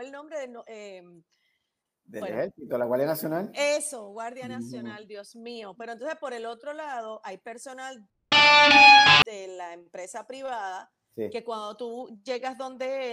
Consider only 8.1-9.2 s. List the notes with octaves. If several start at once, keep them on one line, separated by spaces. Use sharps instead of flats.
D4
G#5
D3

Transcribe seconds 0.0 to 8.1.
el nombre de, eh, del bueno. ejército, la Guardia Nacional. eso, Guardia. Nacional, Dios mío. Pero entonces por el otro lado hay personal